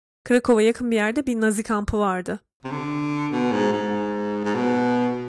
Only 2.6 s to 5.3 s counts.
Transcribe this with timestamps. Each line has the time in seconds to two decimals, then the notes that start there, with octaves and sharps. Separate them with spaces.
2.64 C3
2.71 D3
3.32 B2
3.52 G#2
3.73 G#2
4.45 G#2
4.55 B2